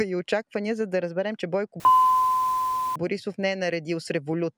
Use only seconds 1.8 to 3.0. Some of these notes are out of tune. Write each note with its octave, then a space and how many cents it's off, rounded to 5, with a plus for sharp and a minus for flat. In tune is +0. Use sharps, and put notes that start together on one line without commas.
C6 -40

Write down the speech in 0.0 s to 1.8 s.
и очаквания, за да разберем, че Бойко